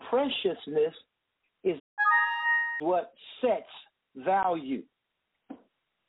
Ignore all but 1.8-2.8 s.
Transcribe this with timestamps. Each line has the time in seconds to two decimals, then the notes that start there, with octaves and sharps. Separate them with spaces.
1.99 G#5
2.05 D#6
2.11 A#5